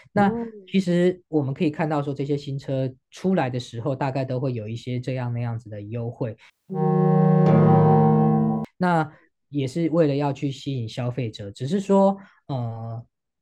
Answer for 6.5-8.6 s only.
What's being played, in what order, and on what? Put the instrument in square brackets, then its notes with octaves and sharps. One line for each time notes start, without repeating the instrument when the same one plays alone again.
[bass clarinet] D#3 [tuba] F#3
[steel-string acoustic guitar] D#2 A2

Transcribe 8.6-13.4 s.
那也是为了要去吸引消费者，只是说，呃，